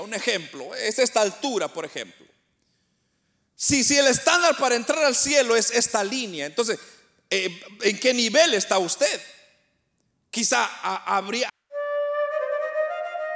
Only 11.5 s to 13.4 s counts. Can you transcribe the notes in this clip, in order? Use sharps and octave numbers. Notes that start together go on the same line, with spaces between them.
D5
D#5
C5
D5
D#5
D#5
F5
F5
D#5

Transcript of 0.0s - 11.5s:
un ejemplo, es esta altura, por ejemplo. Si, si el estándar para entrar al cielo es esta línea, entonces, eh, ¿en qué nivel está usted? Quizá habría,